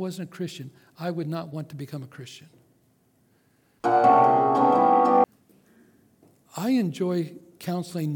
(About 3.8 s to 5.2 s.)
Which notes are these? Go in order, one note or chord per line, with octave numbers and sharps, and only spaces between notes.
A#2 D3 F#5
C3 A3 C#4
G#4
D#3 A3 B3 C#4
G3 E4
B3 G4 D#5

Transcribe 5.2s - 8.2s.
I enjoy counseling